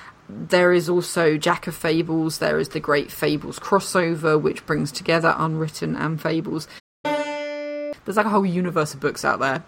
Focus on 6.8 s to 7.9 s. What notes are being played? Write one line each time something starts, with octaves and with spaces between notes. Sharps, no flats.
D4